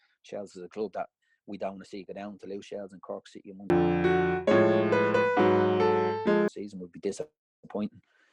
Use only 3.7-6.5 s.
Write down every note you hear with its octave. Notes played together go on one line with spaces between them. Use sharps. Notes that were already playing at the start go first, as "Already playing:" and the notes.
Already playing: F2 D3 F3
F#4
A2 F3 G#3 C#5
B4
B4
G#2 F#3
A4
F3 G#3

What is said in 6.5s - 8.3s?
season would be disappointing.